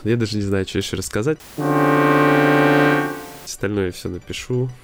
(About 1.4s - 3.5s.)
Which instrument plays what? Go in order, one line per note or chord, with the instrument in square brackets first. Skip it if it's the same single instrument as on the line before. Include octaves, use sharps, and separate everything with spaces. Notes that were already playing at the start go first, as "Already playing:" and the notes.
[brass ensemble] D3 F3 C4 C#4 F#4 G4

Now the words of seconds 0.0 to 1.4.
Я даже не знаю, что еще рассказать.